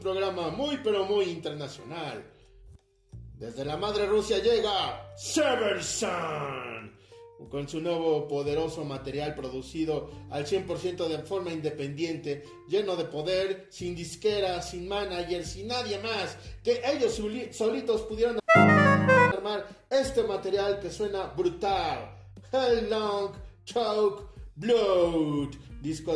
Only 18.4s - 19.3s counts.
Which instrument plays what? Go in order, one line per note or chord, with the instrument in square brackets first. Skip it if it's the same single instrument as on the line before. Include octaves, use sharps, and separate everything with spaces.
[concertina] E5
[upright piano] G#2 D#3 F#3 [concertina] F5
[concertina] D#5
D5
C#5
C5
B4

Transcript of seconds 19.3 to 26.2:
armar este material que suena brutal. Hell Long Choke Blood, disco